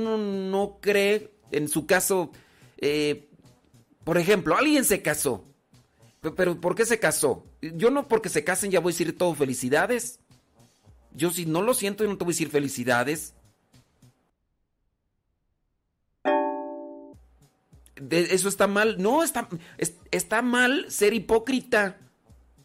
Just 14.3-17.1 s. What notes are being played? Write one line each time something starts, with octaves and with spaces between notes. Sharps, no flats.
C#4 D4 E4 G4 D5 A5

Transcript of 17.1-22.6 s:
eso está mal. No, está, está mal ser hipócrita.